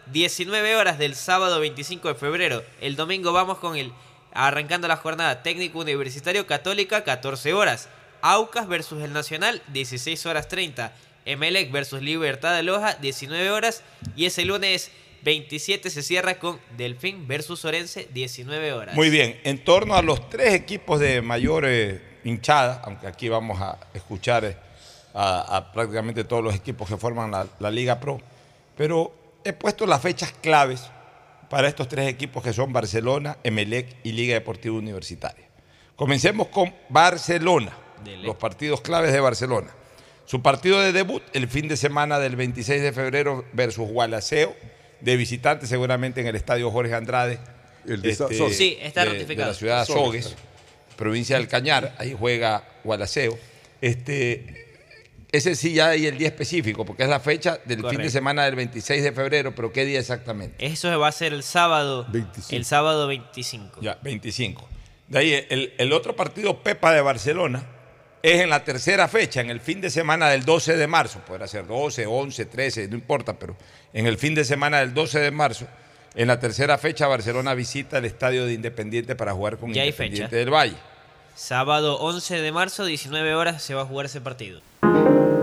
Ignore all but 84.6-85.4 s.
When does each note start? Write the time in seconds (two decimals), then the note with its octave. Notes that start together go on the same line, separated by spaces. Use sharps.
84.83 F3 G#3
84.94 D#3
85.06 D3 C4